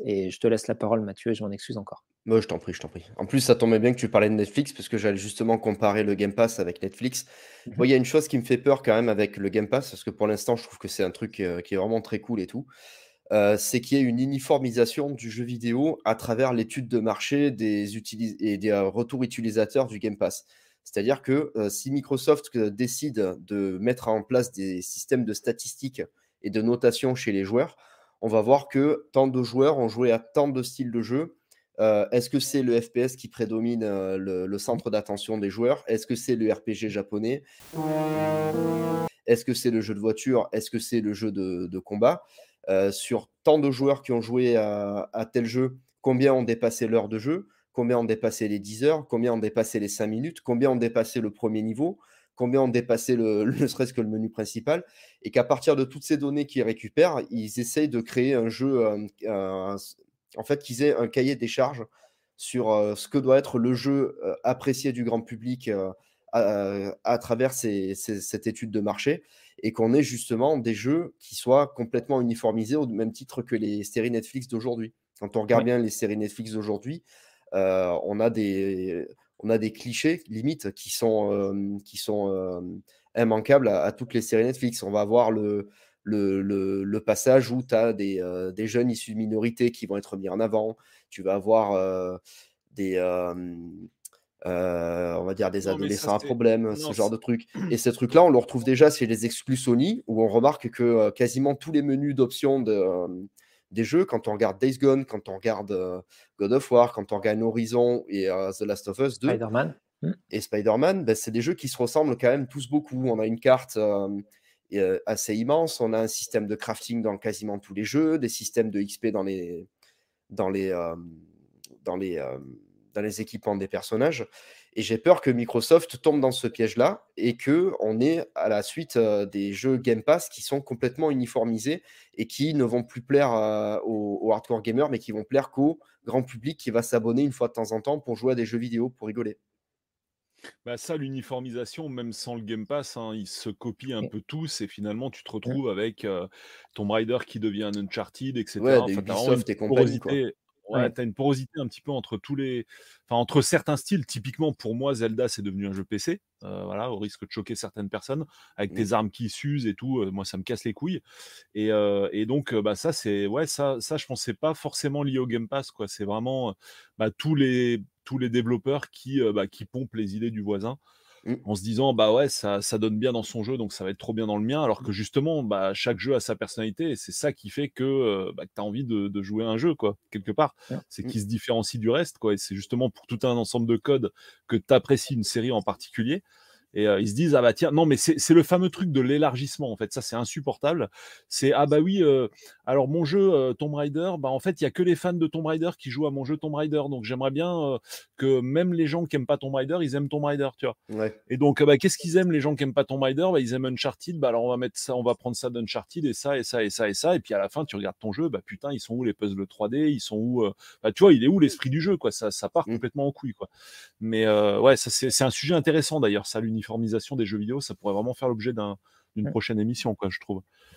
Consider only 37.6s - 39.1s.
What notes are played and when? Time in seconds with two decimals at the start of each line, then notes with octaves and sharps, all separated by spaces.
37.75 D#3 E3
38.14 G#2
38.53 E3 A#3
38.91 E4